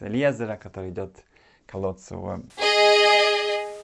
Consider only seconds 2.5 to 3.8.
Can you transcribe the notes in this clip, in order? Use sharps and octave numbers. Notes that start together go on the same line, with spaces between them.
G#4 D#5